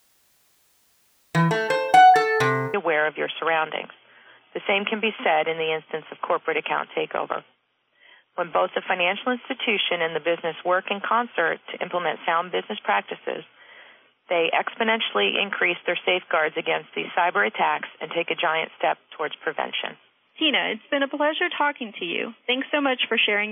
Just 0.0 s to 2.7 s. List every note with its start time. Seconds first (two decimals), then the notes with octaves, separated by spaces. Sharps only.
1.35 E3
1.51 A3
1.70 C5
1.94 F#5
2.16 A4
2.40 C3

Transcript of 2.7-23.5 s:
aware of your surroundings. The same can be said in the instance of corporate account takeover. When both the financial institution and the business work in concert to implement sound business practices, they exponentially increase their safeguards against these cyber attacks and take a giant step towards prevention. Tina, it's been a pleasure talking to you. Thanks so much for sharing